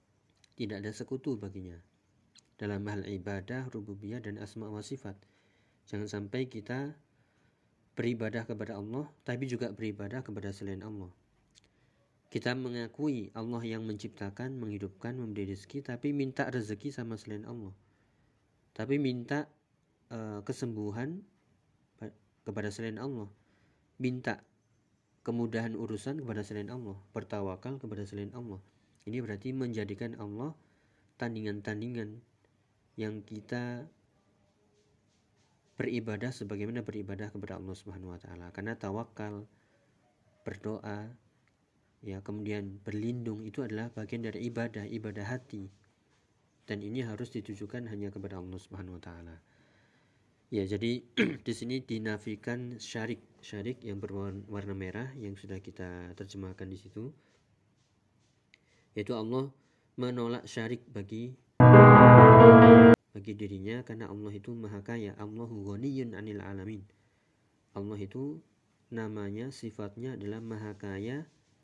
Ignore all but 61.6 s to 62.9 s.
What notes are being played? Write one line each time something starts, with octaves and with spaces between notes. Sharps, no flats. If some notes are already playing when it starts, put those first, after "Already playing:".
Already playing: G#1 B2
G#3
B2
A2
A#3
A#3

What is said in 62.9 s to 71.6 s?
bagi dirinya karena Allah itu maha kaya. Allahu ghaniyun 'anil alamin. Allah itu namanya sifatnya adalah maha kaya